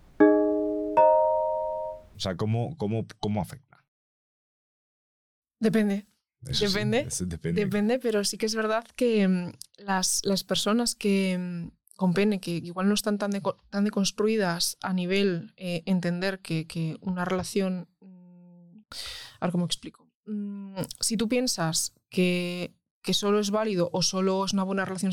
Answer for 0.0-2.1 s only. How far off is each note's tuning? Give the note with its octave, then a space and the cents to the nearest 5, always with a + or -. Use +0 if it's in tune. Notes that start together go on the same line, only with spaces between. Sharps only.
D#4 -25 G#4 +0 D#5 +0
C5 +20 D#5 +0 A#5 +0